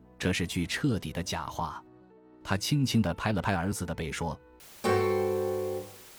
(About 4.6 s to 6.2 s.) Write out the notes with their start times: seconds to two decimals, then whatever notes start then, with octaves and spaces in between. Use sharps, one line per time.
4.84 G2 F#4 A4 C5 G5